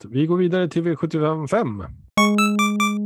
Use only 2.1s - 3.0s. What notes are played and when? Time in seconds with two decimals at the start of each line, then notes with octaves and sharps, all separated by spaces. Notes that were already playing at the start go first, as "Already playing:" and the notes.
2.17 G#3 C#6
2.38 E6
2.59 D6
2.79 D6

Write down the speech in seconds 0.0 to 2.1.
Vi går vidare till V75 5